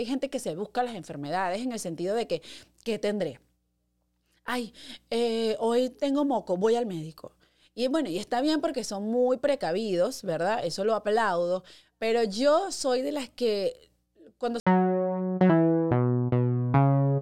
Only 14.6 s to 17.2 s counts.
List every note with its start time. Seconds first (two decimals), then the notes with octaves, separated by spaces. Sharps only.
14.66 F#3
15.41 F#3
15.49 E3
15.91 B2
16.32 B2
16.74 C#3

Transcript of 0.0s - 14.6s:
hay gente que se busca las enfermedades en el sentido de que, ¿qué tendré? Ay, eh, hoy tengo moco, voy al médico. Y bueno, y está bien porque son muy precavidos, ¿verdad? Eso lo aplaudo. Pero yo soy de las que cuando